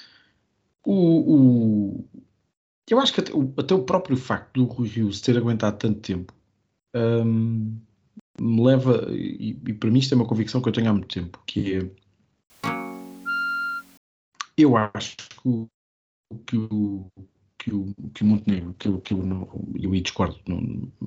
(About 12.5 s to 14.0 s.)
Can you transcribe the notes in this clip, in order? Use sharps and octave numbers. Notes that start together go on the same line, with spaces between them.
F#3 A#3 C#4
F6